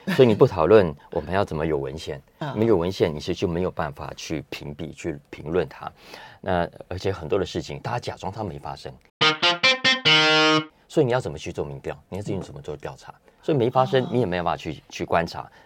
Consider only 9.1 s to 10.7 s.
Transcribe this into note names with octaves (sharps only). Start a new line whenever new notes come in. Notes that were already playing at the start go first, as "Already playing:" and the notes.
D#3
F3
C4
C4
D#3